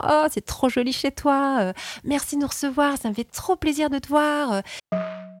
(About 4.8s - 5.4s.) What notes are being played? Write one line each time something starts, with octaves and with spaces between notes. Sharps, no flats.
F#3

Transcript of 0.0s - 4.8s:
Oh, c'est trop joli chez toi. Euh, merci de nous recevoir. Ça me fait trop plaisir de te voir.